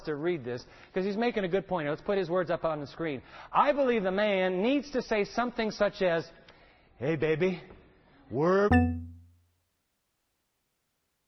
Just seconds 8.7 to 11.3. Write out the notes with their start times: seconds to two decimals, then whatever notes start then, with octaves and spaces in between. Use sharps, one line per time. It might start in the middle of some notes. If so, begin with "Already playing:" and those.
8.71 F2 B3 A6 E7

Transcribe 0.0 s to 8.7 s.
to read this because he's making a good point. Let's put his words up on the screen. I believe the man needs to say something such as, Hey, baby, we're